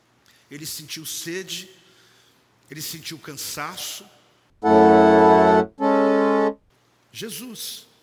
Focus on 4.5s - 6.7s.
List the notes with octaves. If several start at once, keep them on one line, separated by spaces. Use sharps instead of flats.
F#2 A2 A3 E4 A4 F#5
G#3 C#4 A4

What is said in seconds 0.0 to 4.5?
ele sentiu sede, ele sentiu cansaço.